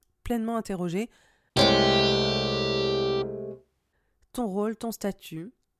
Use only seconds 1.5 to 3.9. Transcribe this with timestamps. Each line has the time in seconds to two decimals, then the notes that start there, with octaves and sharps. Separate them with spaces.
1.57 C2 C3 G#3 A3 G4 C#5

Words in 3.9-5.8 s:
ton rôle, ton statut,